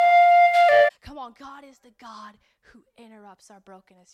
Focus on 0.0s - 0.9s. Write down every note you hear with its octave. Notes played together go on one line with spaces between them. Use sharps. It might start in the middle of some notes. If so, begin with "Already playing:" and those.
Already playing: F5
F5
D5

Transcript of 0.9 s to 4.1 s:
Come on, God is the God who interrupts our brokenness.